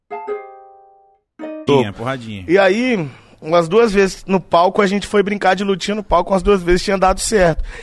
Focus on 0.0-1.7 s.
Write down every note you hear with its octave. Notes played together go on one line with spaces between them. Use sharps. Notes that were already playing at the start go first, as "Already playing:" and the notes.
G#4 F5 A5
G4 G#4 C5 D#5
D#4 D5 D#5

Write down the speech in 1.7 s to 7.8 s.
Porradinha, porradinha. E aí, umas duas vezes no palco, a gente foi brincar de lutinha no palco, umas duas vezes tinha dado certo.